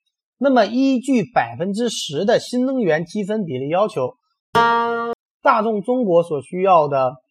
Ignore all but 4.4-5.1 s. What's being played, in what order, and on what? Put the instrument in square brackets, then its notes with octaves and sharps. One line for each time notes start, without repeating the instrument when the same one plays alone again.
[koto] A#3